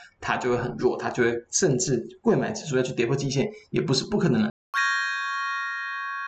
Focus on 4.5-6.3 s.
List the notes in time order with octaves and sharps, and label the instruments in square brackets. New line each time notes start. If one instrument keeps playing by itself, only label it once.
[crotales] C#6 F6 G6 G#6 A#6 D#7